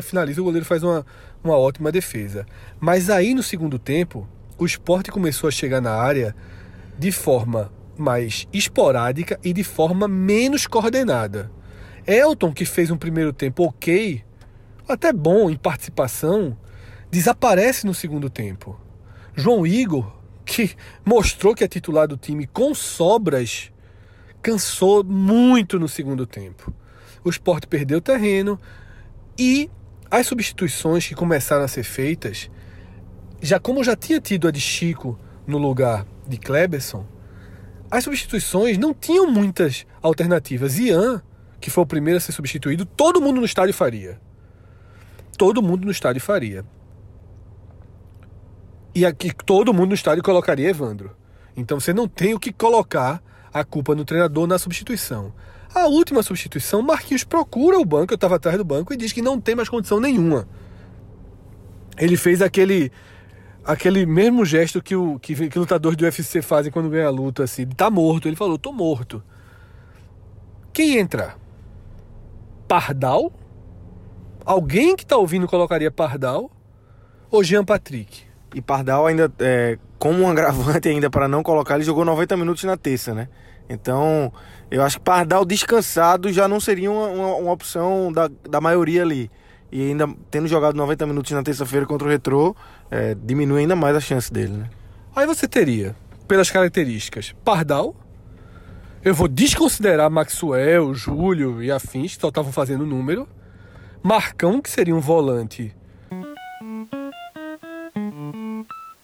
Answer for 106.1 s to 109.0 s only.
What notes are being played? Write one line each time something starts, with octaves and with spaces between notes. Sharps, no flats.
F#3
D4
F#5
A3
C#4
F5
D#4
E4
G#3
D3
A3
E6